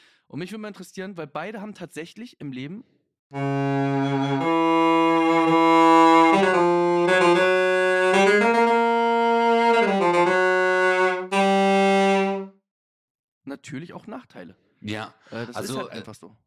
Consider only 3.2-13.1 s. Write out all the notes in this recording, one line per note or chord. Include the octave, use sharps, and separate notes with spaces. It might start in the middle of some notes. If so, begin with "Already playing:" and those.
C#3
E3
E3
G3
F#3
F3
F#3
F3
F#3
G3
G#3
A#3
A#3
A#3
A#3
G#3
G3
F3
F3
F#3
G3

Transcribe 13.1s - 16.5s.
natürlich auch Nachteile. Ja, Äh, das Also, ist halt äh, einfach so.